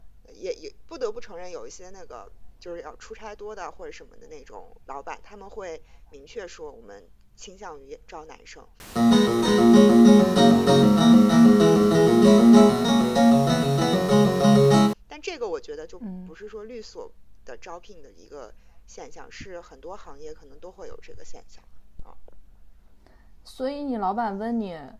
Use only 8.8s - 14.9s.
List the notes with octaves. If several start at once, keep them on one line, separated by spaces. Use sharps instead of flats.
A#2
G#3 B3 D#4
A#2
G#3 B3 D#4
A#2
G#3 C#4
A#2
G#3 C#4
F#2
C#3 F#3 A#3 D#4
F#2
C#3 F#3 A#3 D#4
G#2
E3 A#3
G#2
E3 A#3
G#2
E3 G#3
G#2
E3 G#3
A#2
G#3 C#4 E4
A#2
G#3 C#4 E4
B2
A#3 C#4
B2
A#3 C#4
C#3
E3 B3
C#3
E3 B3
F#2
C#3 G#3
F#2
C#3 G#3
C#3
G#3 C#4 E4